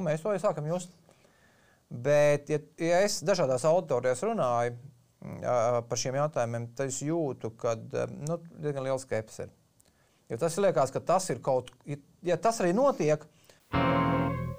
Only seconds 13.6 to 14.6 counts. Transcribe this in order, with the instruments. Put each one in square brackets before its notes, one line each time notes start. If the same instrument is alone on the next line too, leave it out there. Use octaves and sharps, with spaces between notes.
[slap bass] E1 F3 [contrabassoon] C#3 [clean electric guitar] E3 A#3 C4 [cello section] C5 C#5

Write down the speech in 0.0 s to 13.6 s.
mēs to jau sākam just. Bet, ja, ja es dažādās auditorijās runāju jā, par šiem jautājumiem, tad es jūtu, ka nu, diezgan liela skepse ir. Jo tas liekas, ka tas ir kaut kas, ja tas arī notiek,